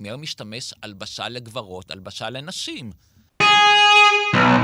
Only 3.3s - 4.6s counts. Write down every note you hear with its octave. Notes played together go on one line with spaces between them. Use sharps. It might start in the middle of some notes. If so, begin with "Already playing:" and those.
G#4
B1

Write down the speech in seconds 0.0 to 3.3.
מי היום משתמש הלבשה לגברות, הלבשה לנשים?